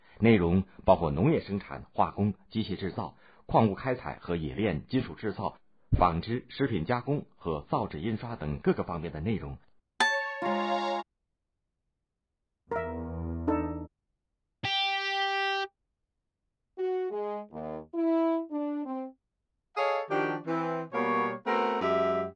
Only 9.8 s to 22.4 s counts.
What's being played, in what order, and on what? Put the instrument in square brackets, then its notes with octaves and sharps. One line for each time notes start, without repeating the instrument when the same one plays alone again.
[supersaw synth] C#5 [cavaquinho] A5
[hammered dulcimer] G#3 F4 [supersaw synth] C#5 F5 A#5
[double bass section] E2 [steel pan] A#4 E5
[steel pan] D4 D#4 A4
[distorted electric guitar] G4
[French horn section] F#4
G#3
D#2
E4
D4
C4
[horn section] G#4 A4 C#5 D#5 F5
D#3 F3 D4 F#4 G4
E3 C4
B2 G3 A#3 B3 C#5
A3 B3 C4 F#4 G#4 A#4
F#2 G#3 G4 E5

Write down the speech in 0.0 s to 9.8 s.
内容包括农业生产、化工、机器制造、矿物开采和冶炼、金属制造、纺织、食品加工和造纸印刷等各个方面的内容，